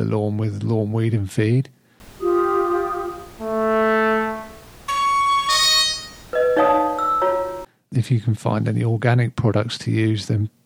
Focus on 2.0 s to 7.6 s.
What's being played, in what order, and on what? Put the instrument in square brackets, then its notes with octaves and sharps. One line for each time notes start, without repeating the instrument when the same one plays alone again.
[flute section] F4 G4 D#6
[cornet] A3
[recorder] C#6
[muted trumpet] D#5
[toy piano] B4 D#5
D#4 C#5 D5 F5 A5 D#6
E6
F4 F#4 C#5 A#5